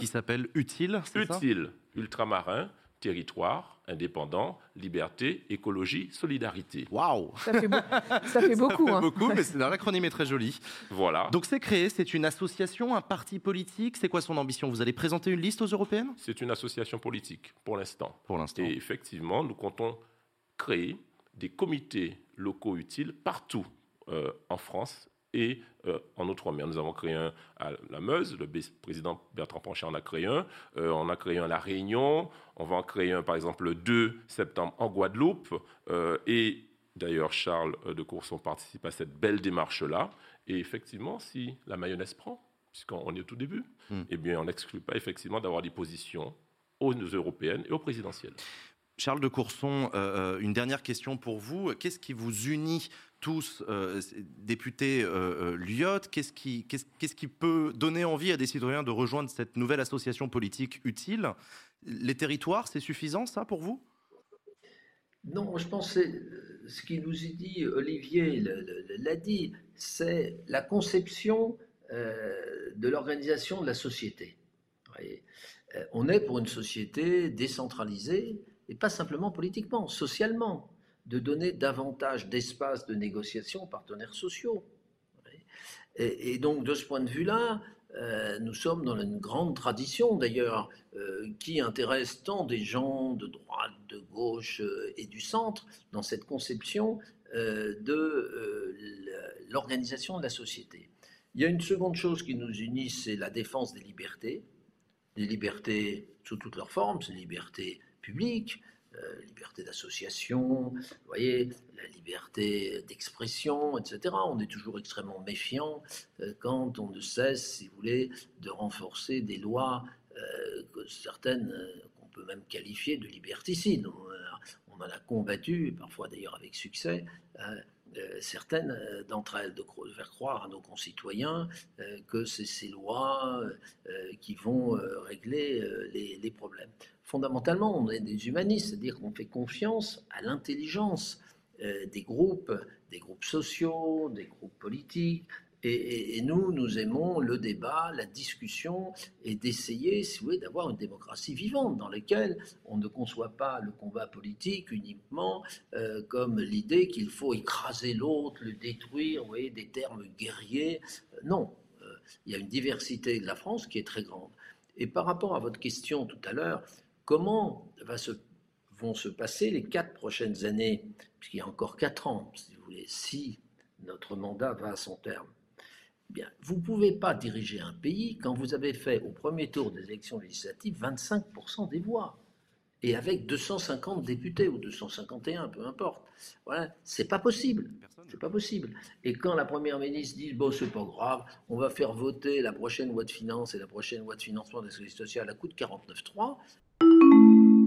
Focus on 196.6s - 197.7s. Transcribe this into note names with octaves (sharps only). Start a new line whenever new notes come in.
E4
E4
C#4
A3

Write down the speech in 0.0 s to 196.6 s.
Qui s'appelle Utile, Utile, ultramarin, territoire, indépendant, liberté, écologie, solidarité. Waouh Ça fait, ça fait beaucoup. Ça fait hein. beaucoup, mais l'acronyme est très joli. Voilà. Donc c'est créé, c'est une association, un parti politique. C'est quoi son ambition? Vous allez présenter une liste aux européennes? C'est une association politique, pour l'instant. Pour l'instant. Et effectivement, nous comptons créer des comités locaux utiles partout euh, en France et euh, en Outre-mer. Nous avons créé un à la Meuse, le président Bertrand Pancher en a créé un, euh, on a créé un à La Réunion, on va en créer un par exemple le 2 septembre en Guadeloupe, euh, et d'ailleurs Charles de Courson participe à cette belle démarche-là, et effectivement, si la mayonnaise prend, puisqu'on est au tout début, hmm. eh bien on n'exclut pas effectivement d'avoir des positions aux européennes et aux présidentielles. Charles de Courson, une dernière question pour vous. Qu'est-ce qui vous unit tous euh, députés euh, euh Qu'est-ce qui, qui peut donner envie à des citoyens de rejoindre cette nouvelle association politique utile? Les territoires, c'est suffisant ça pour vous? Non, je pense que ce qui nous est dit, Olivier l'a dit, c'est la conception euh, de l'organisation de la société. On est pour une société décentralisée et pas simplement politiquement, socialement de donner davantage d'espace de négociation aux partenaires sociaux. Et, donc, de ce point de vue-là, Euh, nous sommes dans une grande tradition d'ailleurs euh, qui intéresse tant des gens de droite, de gauche euh, et du centre dans cette conception de l'organisation de la société. Il y a une seconde chose qui nous unit, c'est la défense des libertés, des libertés sous toutes leurs formes, les libertés publiques, euh, liberté d'association, voyez, la liberté d'expression, etc. On est toujours extrêmement méfiant euh, quand on ne cesse, si vous voulez, de renforcer des lois, euh, certaines qu'on peut même qualifier de liberticides. On, en a combattu, parfois d'ailleurs avec succès, euh, certaines euh, d'entre elles de, faire croire à nos concitoyens euh, que c'est ces lois qui vont régler les, problèmes. Fondamentalement, on est des humanistes, c'est-à-dire qu'on fait confiance à l'intelligence des groupes, des groupes sociaux, des groupes politiques, et, nous, nous aimons le débat, la discussion, et d'essayer, si vous voulez, d'avoir une démocratie vivante dans laquelle on ne conçoit pas le combat politique uniquement euh, comme l'idée qu'il faut écraser l'autre, le détruire, vous voyez, des termes guerriers. Euh, non, euh, il y a une diversité de la France qui est très grande. Et par rapport à votre question tout à l'heure, comment va se, vont se passer les quatre prochaines années, puisqu'il y a encore quatre ans, si vous voulez, si notre mandat va à son terme vous ne pouvez pas diriger un pays quand vous avez fait au premier tour des élections législatives 25% des voix et avec 250 députés ou 251, peu importe. Voilà, c'est pas possible. C'est pas possible. Et quand la première ministre dit bon c'est pas grave, on va faire voter la prochaine loi de finances et la prochaine loi de financement des services sociaux à coût de 49.3,